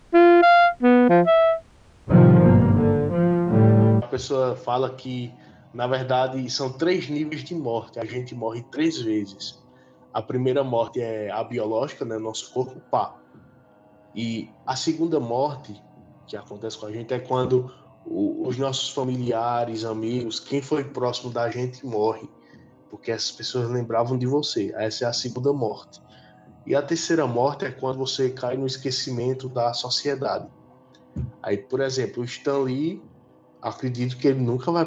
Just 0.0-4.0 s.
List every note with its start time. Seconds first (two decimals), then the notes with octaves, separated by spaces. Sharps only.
0.14 F4
0.42 F5
0.83 B3
1.09 F3
1.26 E5
2.08 A1 A2 C3 D#3 F3 G3
2.41 G#1 G2 B2 A#3
2.75 D3
3.12 F3
3.49 A2 D3 G3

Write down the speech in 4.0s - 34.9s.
pessoa fala que, na verdade, são três níveis de morte. A gente morre três vezes. A primeira morte é a biológica, né? Nosso corpo, pá. E a segunda morte que acontece com a gente é quando os nossos familiares, amigos, quem foi próximo da gente morre. Porque essas pessoas lembravam de você. Essa é a segunda morte. E a terceira morte é quando você cai no esquecimento da sociedade. Aí, por exemplo, o Stan Lee, acredito que ele nunca vai